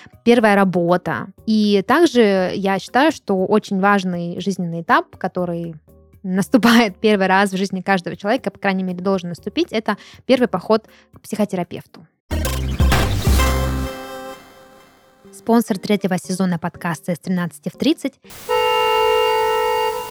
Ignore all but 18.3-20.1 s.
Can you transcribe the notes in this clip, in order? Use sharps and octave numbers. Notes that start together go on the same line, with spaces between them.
A4 B4 A#5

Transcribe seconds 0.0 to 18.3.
первая работа. И также я считаю, что очень важный жизненный этап, который наступает первый раз в жизни каждого человека, по крайней мере, должен наступить, это первый поход к психотерапевту. Спонсор третьего сезона подкаста с 13 в 30–